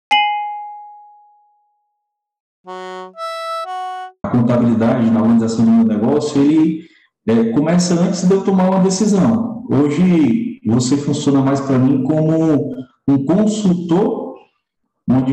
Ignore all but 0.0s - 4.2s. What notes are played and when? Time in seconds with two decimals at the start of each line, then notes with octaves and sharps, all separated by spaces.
0.11 G#5 C7 D#7 F#7
2.67 F#3
3.16 E5
3.66 F#4